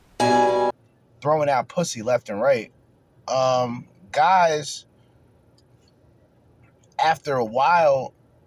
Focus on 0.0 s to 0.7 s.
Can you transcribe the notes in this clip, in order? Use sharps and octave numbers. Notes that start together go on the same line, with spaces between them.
B2 G3 G#5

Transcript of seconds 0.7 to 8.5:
throwing out pussy left and right, um, guys, after a while,